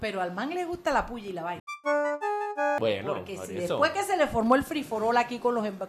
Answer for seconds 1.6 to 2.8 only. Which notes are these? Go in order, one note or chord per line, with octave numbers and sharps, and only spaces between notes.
D6
D4 C#6
B5
G#4 A5
A5
D4 G#5